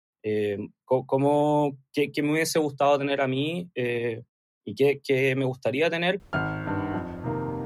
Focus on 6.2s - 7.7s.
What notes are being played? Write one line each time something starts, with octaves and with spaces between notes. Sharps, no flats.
G#1 F6
G2 D#3
F2
C3 D#3 A#3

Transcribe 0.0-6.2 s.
eh, ¿cómo, qué, me hubiese gustado tener a mí y qué, qué, me gustaría tener